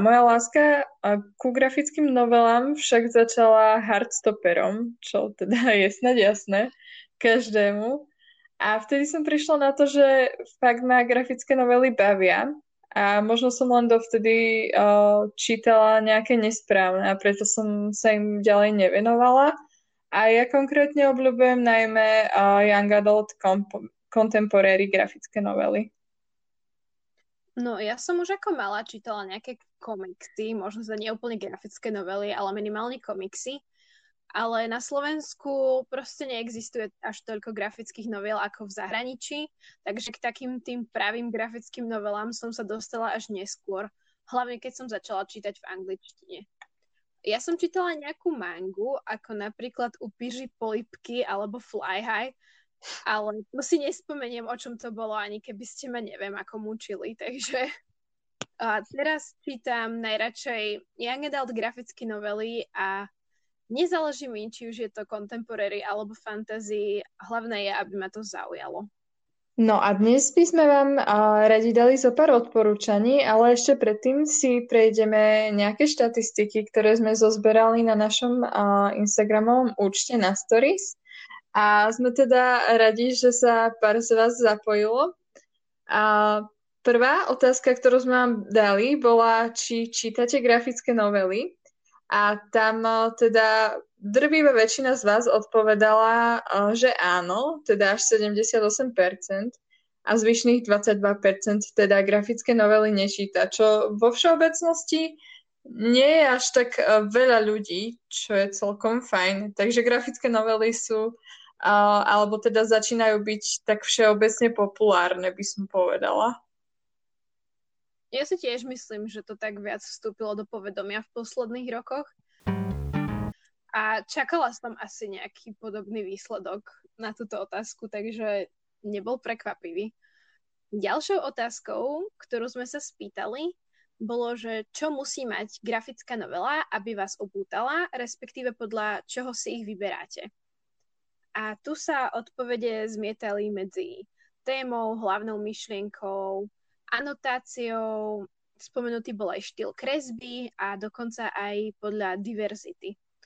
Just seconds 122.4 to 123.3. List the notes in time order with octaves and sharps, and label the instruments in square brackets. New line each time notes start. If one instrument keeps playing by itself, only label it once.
[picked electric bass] G#2 F#3 G3
C#2
D3 G3 C4 D4
D#1 A#1 G#2 G#3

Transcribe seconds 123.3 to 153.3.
a čakala som asi nejaký podobný výsledok na túto otázku, takže nebol prekvapivý. Ďalšou otázkou, ktorú sme sa spýtali, bolo, že čo musí mať grafická novela, aby vás opútala, respektíve podľa čoho si ich vyberáte. A tu sa odpovede zmietali medzi témou, hlavnou myšlienkou, anotáciou, spomenutý bol aj štýl kresby a dokonca aj podľa diverzity.